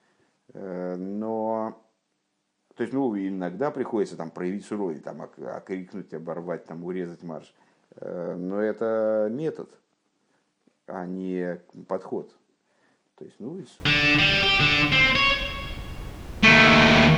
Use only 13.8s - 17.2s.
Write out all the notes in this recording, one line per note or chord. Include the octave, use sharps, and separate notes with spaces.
D3
G3
G4
D3
C4
C#5
D#2 A3